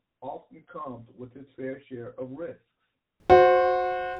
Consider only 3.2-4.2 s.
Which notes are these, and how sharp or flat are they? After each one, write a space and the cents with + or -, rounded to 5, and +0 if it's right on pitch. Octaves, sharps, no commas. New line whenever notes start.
F#4 -25 C5 +0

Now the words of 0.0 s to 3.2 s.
often comes with its fair share of risks.